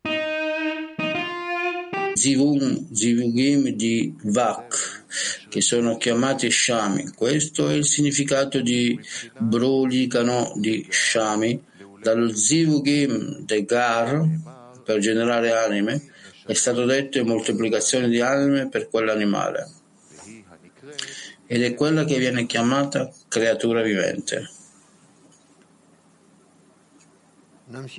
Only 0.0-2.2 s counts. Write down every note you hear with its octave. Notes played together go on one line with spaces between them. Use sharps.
D#4
D#4
F4
G4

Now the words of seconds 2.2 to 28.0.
zivum, zivugim di Vak, che sono chiamati Shami. Questo è il significato di brulicano di Shami, dallo zivugim de Gar, per generare anime, è stato detto moltiplicazione di anime per quell'animale. Ed è quella che viene chiamata creatura vivente.